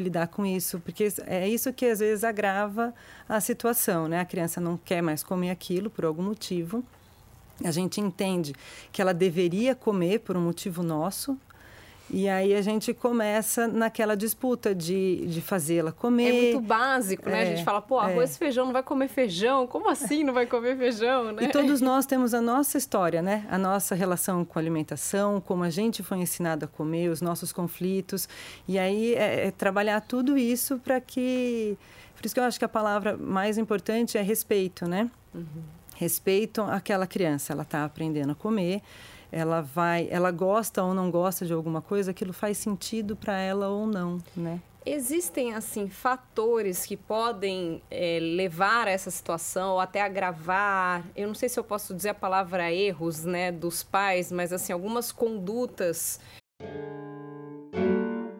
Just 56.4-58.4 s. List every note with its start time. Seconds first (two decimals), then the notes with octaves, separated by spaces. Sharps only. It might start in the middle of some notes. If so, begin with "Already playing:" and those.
56.60 D3 G#3
57.73 G3 A#3 F4 F#4 A4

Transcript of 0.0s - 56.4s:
lidar com isso, porque é isso que às vezes agrava a situação, né? A criança não quer mais comer aquilo por algum motivo. A gente entende que ela deveria comer por um motivo nosso, e aí a gente começa naquela disputa de, de fazê-la comer. É muito básico, né? É, a gente fala, pô, arroz é. e feijão não vai comer feijão. Como assim não vai comer feijão, né? E todos nós temos a nossa história, né? A nossa relação com a alimentação, como a gente foi ensinado a comer, os nossos conflitos. E aí é, é trabalhar tudo isso para que... Por isso que eu acho que a palavra mais importante é respeito, né? Uhum. Respeito àquela criança. Ela está aprendendo a comer ela vai, ela gosta ou não gosta de alguma coisa, aquilo faz sentido para ela ou não, né? Existem assim fatores que podem é, levar a essa situação ou até agravar. Eu não sei se eu posso dizer a palavra erros, né, dos pais, mas assim algumas condutas